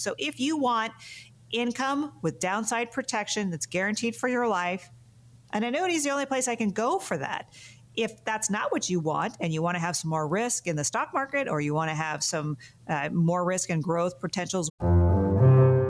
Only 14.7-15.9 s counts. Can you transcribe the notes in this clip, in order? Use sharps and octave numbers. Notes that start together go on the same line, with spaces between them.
F2
G2
C3